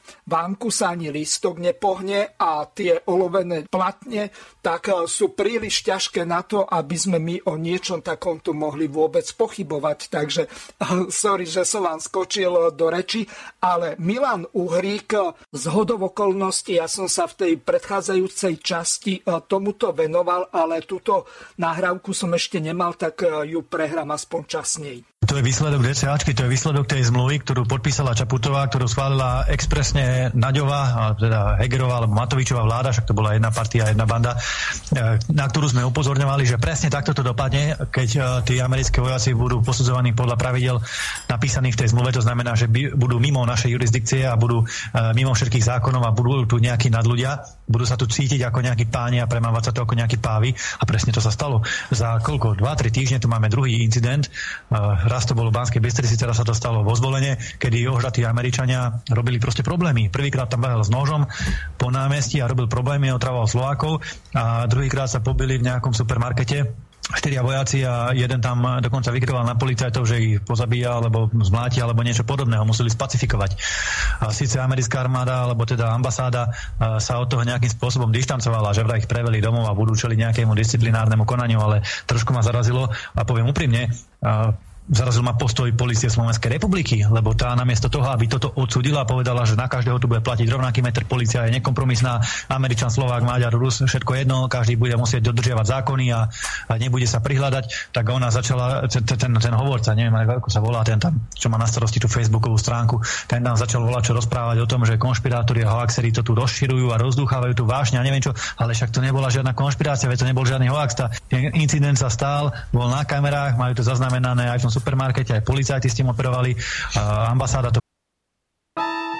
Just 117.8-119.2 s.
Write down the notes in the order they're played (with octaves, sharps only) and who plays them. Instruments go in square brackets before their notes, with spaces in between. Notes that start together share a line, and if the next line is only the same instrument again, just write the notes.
[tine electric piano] E4 D#6 E6 [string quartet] A5 A#5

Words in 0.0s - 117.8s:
vánku sa ani lístok nepohne a tie olovené platne tak e, sú príliš ťažké na to, aby sme my o niečom takomto mohli vôbec pochybovať. Takže sorry, že som vám skočil do reči, ale Milan Uhrík z hodov okolností, ja som sa v tej predchádzajúcej časti e, tomuto venoval, ale túto nahrávku som ešte nemal, tak e, ju prehrám aspoň časnej. To je výsledok DCAčky, to je výsledok tej zmluvy, ktorú podpísala Čaputová, ktorú schválila expresne Naďová, teda Hegerová alebo Matovičová vláda, však to bola jedna partia, jedna banda, e, na ktorú sme upozorňovali, že presne takto to dopadne, keď e, tí americké vojaci budú posudzovaní podľa pravidel napísaných v tej zmluve, to znamená, že budú mimo našej jurisdikcie a budú e, mimo všetkých zákonov a budú tu nejakí nadľudia, budú sa tu cítiť ako nejakí páni a premávať sa to ako nejakí pávy a presne to sa stalo. Za koľko? 2-3 týždne tu máme druhý incident. Raz to bolo v Banskej Bystrici, teraz sa to stalo vo zvolenie, kedy ožratí Američania robili proste problémy. Prvýkrát tam behal s nožom po námestí a robil problémy, otravoval Slovákov a druhýkrát sa pobili v nejakom supermarkete štyria vojaci a jeden tam dokonca vykryval na policajtov, že ich pozabíja alebo zmláti alebo niečo podobného. Museli spacifikovať. A síce americká armáda alebo teda ambasáda sa od toho nejakým spôsobom dištancovala, že vraj ich preveli domov a budú čeliť nejakému disciplinárnemu konaniu, ale trošku ma zarazilo a poviem úprimne, zarazil ma postoj policie Slovenskej republiky, lebo tá namiesto toho, aby toto odsudila povedala, že na každého tu bude platiť rovnaký meter, policia je nekompromisná, Američan, Slovák, Maďar, Rus, všetko jedno, každý bude musieť dodržiavať zákony a, a nebude sa prihľadať, tak ona začala, ten, ten, ten hovorca, neviem ako sa volá, ten tam, čo má na starosti tú facebookovú stránku, ten tam začal volať, čo rozprávať o tom, že konšpirátori a hoaxery to tu rozširujú a rozdúchávajú tu vášne a neviem čo, ale však to nebola žiadna konšpirácia, veď to nebol žiadny hoax, tá incident sa stál, bol na kamerách, majú to zaznamenané aj v tom supermarkete, aj policajti s tým operovali, ambasáda to